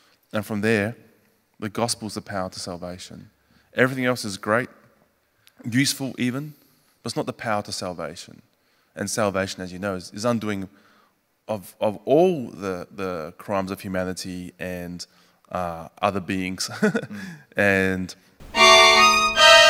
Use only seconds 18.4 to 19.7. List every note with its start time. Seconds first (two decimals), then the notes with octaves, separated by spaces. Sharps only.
18.57 A3 F#4 A#5 C#6 D6 C7
18.98 D#6
19.38 D#5 E5 A#5 E6 G6